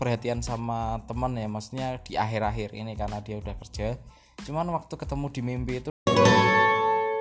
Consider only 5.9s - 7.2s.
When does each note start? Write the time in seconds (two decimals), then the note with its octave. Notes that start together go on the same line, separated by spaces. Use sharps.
6.07 C#5
6.16 B4
6.25 A4 C#5